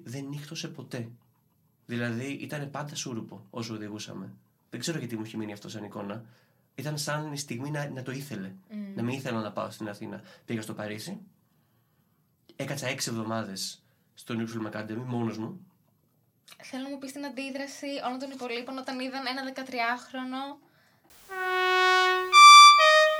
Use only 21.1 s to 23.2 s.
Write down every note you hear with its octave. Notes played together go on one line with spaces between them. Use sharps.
F#4
D6
D#5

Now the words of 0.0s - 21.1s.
Δεν νύχτωσε ποτέ. Δηλαδή ήταν πάντα σούρουπο όσο οδηγούσαμε. Δεν ξέρω γιατί μου είχε μείνει αυτό σαν εικόνα. Ήταν σαν η στιγμή να, να το ήθελε. Να μην ήθελα να πάω στην Αθήνα. Πήγα στο Παρίσι. Έκατσα έξι εβδομάδες στο New Film Academy μόνος μου. Θέλω να μου πεις την αντίδραση όλων των υπολείπων όταν είδαν ένα 13χρονο